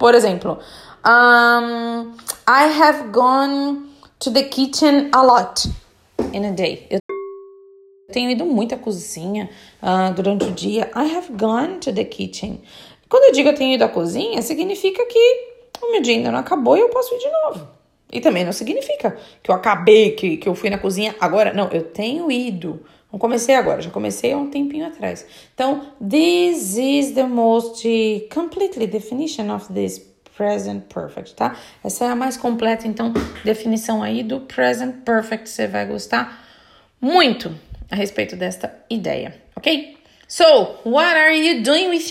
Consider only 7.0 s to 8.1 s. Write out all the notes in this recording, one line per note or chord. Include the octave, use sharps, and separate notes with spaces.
G4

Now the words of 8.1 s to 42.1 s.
tenho ido muito à cozinha uh, durante o dia. I have gone to the kitchen. Quando eu digo eu tenho ido à cozinha, significa que o meu dia ainda não acabou e eu posso ir de novo. E também não significa que eu acabei, que, que eu fui na cozinha agora. Não, eu tenho ido. Não comecei agora, já comecei há um tempinho atrás. Então, this is the most completely definition of this present perfect, tá? Essa é a mais completa, então, definição aí do present perfect. Você vai gostar muito a respeito desta ideia, ok? So, what are you doing with